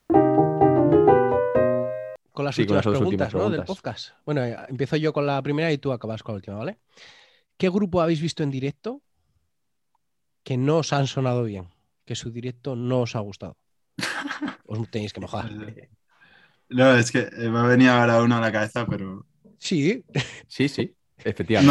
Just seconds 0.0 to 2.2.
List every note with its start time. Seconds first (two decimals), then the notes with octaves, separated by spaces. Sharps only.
0.10 F4
0.14 C3 D#4 G4
0.37 D#3 D#4 G4
0.61 C3 D#4 G4
0.76 D4 F4
0.84 D#3
0.92 F4 G#4
1.07 B2 G4 B4
1.31 B4 D5
1.55 B2 C5 D#5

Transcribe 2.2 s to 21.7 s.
con las sí, con últimas las dos preguntas, últimas ¿no? del podcast. Bueno, eh, empiezo yo con la primera y tú acabas con la última, ¿vale? ¿Qué grupo habéis visto en directo que no os han sonado bien? Que su directo no os ha gustado. Os tenéis que mojar. No, es que me ha venido ahora uno a la cabeza, pero. Sí, Sí, sí, efectivamente.